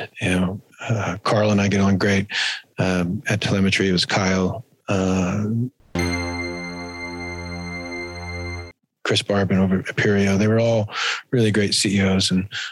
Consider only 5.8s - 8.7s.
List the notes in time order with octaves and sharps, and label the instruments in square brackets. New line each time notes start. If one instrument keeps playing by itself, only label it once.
[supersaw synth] F2 C7